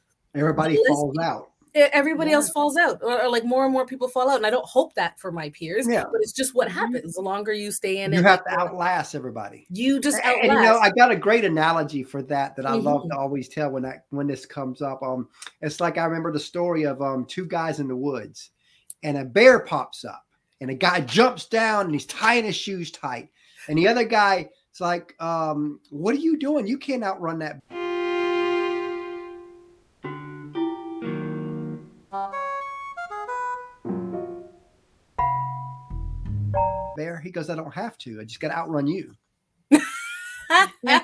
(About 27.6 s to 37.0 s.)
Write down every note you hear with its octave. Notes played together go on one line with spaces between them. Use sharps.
F4 G4
D3 C#4 F#4
E4 F4 G4
D#3 F#3 A#3
G3
C#5
C#6
F5
G#4
B4
F#2 A#2
F3 F4 F#4 D#5
C3 F5 F#5 B5
E1 F#2
G#2 D3
B1 F3 D5 G5 A#5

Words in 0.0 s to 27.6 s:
everybody falls out everybody Yeah. else falls out or, or, like more and more people fall out and i don't hope that for my peers Yeah. but it's just what Mhm. happens the longer you stay in you it have the to outlast everybody you just and, and, you know i got a great analogy for that that i love Mhm. to always tell when that when this comes up um it's like i remember the story of um two guys in the woods and a bear pops up and a guy jumps down and he's tying his shoes tight and the other guy is like um what are you doing you can't outrun that